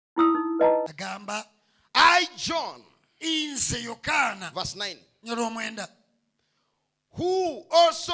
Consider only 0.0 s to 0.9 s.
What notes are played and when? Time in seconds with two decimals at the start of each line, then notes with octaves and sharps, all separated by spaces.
0.16 D#4 E4 D#6 E6
0.35 D#4
0.59 B4 D#5 A5 A#5